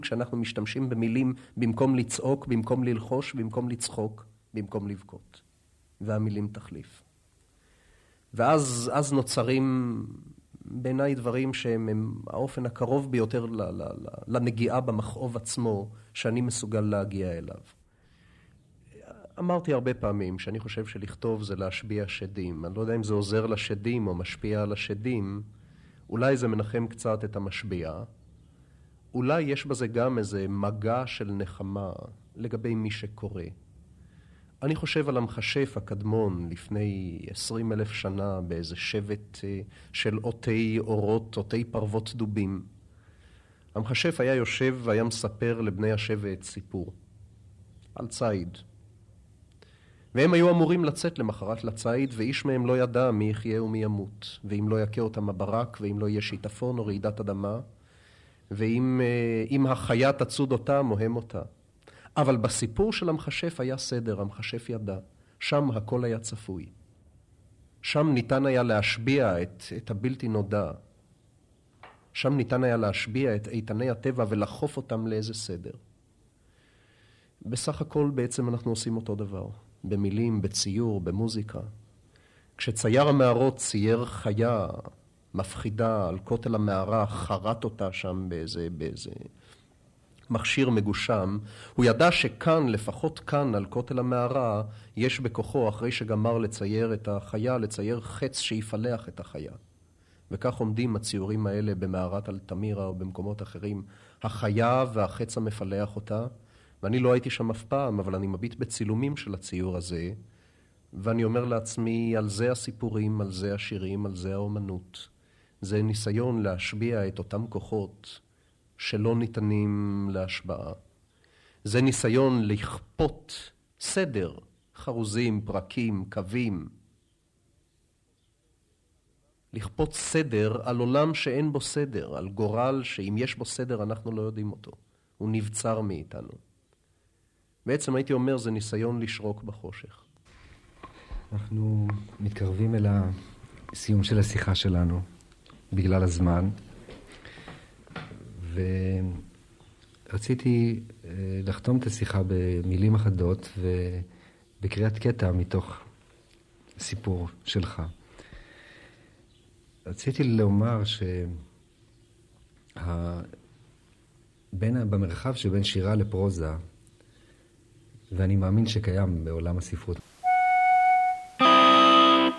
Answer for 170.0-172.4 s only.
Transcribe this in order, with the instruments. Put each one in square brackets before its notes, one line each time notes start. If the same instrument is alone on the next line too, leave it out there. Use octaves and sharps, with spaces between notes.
[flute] F#5
[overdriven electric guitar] C4 E4 [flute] D#6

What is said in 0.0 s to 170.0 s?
כשאנחנו משתמשים במילים במקום לצעוק, במקום ללחוש, במקום לצחוק, במקום לבכות. והמילים תחליף. ואז אז נוצרים בעיניי דברים שהם הם האופן הקרוב ביותר לנגיעה במכאוב עצמו, שאני מסוגל להגיע אליו. אמרתי הרבה פעמים שאני חושב שלכתוב זה להשביע שדים. אני לא יודע אם זה עוזר לשדים או משפיע על השדים. אולי זה מנחם קצת את המשביע. אולי יש בזה גם איזה מגע של נחמה לגבי מי שקורא. אני חושב על המכשף הקדמון לפני עשרים אלף שנה באיזה שבט אה, של עוטי אורות, עוטי פרוות דובים. המכשף היה יושב והיה מספר לבני השבט סיפור על ציד. והם היו אמורים לצאת למחרת לציד, ואיש מהם לא ידע מי יחיה ומי ימות, ואם לא יכה אותם הברק, ואם לא יהיה שיטפון או רעידת אדמה, ואם אה, החיה תצוד אותם או הם אותה. אבל בסיפור של המכשף היה סדר, המכשף ידע. שם הכל היה צפוי. שם ניתן היה להשביע את, את הבלתי נודע. שם ניתן היה להשביע את איתני הטבע ולחוף אותם לאיזה סדר. בסך הכל בעצם אנחנו עושים אותו דבר. במילים, בציור, במוזיקה. כשצייר המערות צייר חיה מפחידה על כותל המערה, חרט אותה שם באיזה, באיזה מכשיר מגושם, הוא ידע שכאן, לפחות כאן, על כותל המערה, יש בכוחו, אחרי שגמר לצייר את החיה, לצייר חץ שיפלח את החיה. וכך עומדים הציורים האלה במערת אלתמירה או במקומות אחרים, החיה והחץ המפלח אותה, ואני לא הייתי שם אף פעם, אבל אני מביט בצילומים של הציור הזה, ואני אומר לעצמי, על זה הסיפורים, על זה השירים, על זה האומנות. זה ניסיון להשביע את אותם כוחות שלא ניתנים להשבעה. זה ניסיון לכפות סדר, חרוזים, פרקים, קווים. לכפות סדר על עולם שאין בו סדר, על גורל שאם יש בו סדר אנחנו לא יודעים אותו. הוא נבצר מאיתנו. בעצם הייתי אומר זה ניסיון לשרוק בחושך. אנחנו מתקרבים אל הסיום של השיחה שלנו, בגלל הזמן, ורציתי אה, לחתום את השיחה במילים אחדות ובקריאת קטע מתוך סיפור שלך. רציתי לומר שבמרחב שבין שירה לפרוזה, ואני מאמין שקיים בעולם הספרות